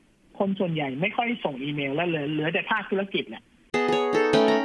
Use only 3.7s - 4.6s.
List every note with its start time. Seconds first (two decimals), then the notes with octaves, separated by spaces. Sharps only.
3.74 B3 G#4 D#5 A5
3.88 G#4 C#5
4.13 D#4 A4
4.33 A3 C#4 B4 G5
4.48 A#5 B5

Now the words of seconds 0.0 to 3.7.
คนส่วนใหญ่ไม่ค่อยส่งอีเมลแล้วเหลือเหลือแต่ภาคธุรกิจแหละ